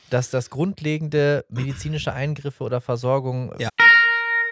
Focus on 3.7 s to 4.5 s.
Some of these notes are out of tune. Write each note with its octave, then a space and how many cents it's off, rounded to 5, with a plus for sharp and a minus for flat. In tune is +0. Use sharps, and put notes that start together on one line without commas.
A#4 -5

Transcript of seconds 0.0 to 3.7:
Dass das grundlegende medizinische Eingriffe oder Versorgung Ja.